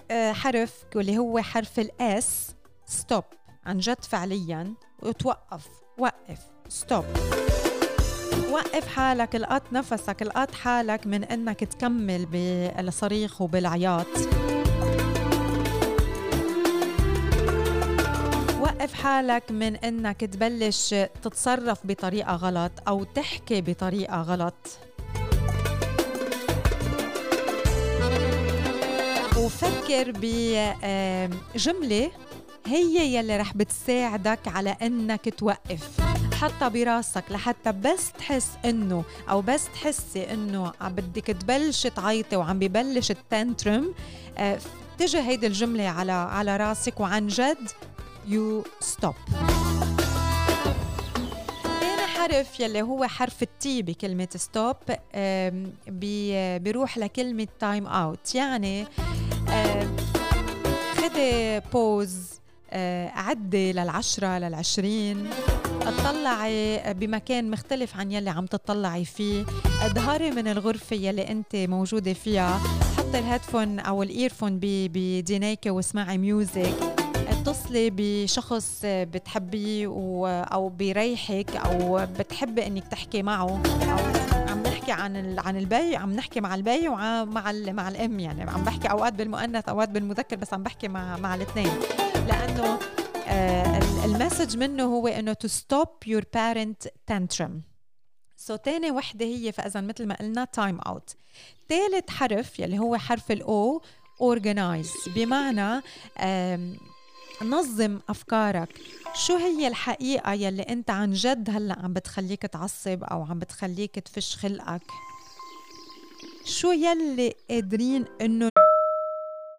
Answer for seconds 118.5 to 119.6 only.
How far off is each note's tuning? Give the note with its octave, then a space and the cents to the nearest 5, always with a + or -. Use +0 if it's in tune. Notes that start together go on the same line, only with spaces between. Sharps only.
D#5 +0 E6 +0